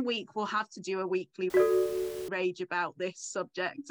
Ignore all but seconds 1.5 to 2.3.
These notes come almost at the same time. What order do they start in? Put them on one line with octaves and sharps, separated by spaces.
F#4 D5 A4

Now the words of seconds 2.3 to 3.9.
rage about this subject